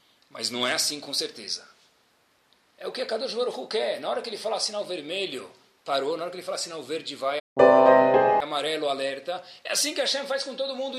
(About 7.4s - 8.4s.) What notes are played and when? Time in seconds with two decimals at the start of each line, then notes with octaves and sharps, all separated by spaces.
7.58 C3 B4 D5
7.86 C5 D#5
8.14 G#4 C5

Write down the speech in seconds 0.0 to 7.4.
Mas não é assim com certeza. É o que a Kadosh Baruch quer. Na hora que ele fala sinal vermelho, parou. Na hora que ele fala sinal verde, vai.